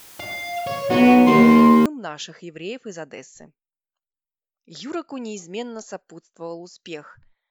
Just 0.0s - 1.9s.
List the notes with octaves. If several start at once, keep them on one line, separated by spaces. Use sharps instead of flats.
F5
C#5
B1 B3 F#4
D#2 A#3 C6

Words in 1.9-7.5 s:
им наших евреев из Одессы. Юроку неизменно сопутствовал успех.